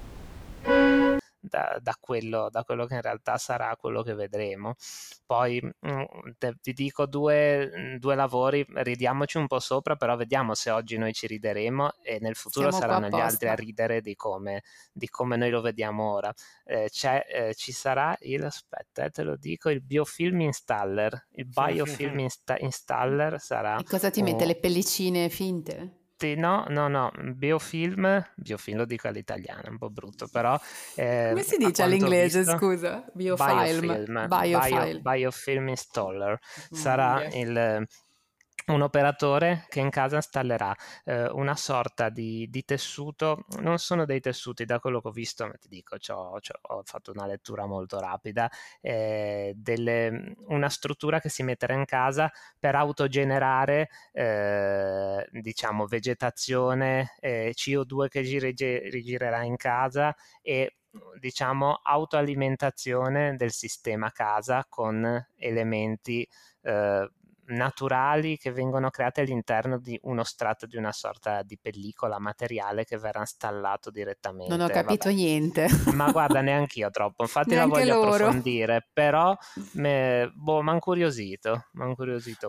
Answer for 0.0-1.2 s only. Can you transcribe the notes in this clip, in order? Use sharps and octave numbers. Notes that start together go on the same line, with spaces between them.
C#4 B4